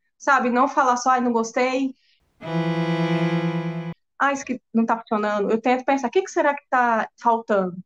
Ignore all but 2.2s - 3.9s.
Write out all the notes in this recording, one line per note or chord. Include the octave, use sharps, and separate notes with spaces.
E3 F3 E4